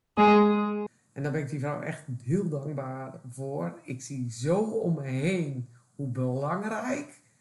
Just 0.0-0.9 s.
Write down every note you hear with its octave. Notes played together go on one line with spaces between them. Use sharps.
G#3 G#4